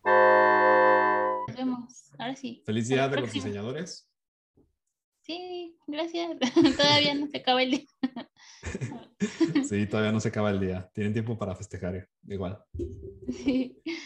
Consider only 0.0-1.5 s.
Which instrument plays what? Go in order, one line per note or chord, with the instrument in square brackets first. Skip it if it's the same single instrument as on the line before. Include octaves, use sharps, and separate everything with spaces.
[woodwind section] G#2 D#4 F#4 C5 A5 B5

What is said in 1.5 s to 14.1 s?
nos vemos. Ahora sí. Feliz día de los diseñadores. Sí, gracias. todavía no se acaba el día. sí, todavía no se acaba el día. Tienen tiempo para festejar, igual. Sí.